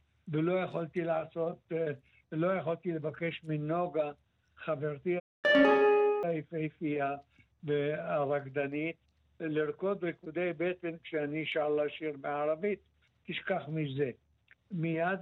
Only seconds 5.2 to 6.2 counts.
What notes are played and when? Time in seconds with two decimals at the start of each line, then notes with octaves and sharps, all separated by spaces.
5.45 D5
5.55 C#4
5.65 G#4